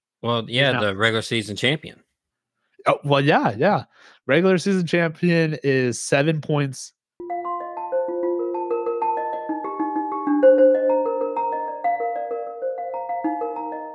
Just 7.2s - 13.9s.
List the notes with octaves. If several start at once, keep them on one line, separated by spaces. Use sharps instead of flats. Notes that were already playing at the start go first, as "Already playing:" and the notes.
Already playing: F4
F5
C6
D#5
A5
C5
F4
F4
A#4
A5
A#4
A#4
A5
D#5
D#5
D#4
G4
D#4
D#4
G4
D4
C5
C5
D#5
A#5
A#4
A#4
A#5
D#5
D5
F5
A#4
D5
A#4
A#4
C5
F5
A#5
F5
D#4
A#4
A#5
D#5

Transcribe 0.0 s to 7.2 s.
well, yeah, now- the regular season champion. Oh, well, yeah, yeah. Regular season champion is seven points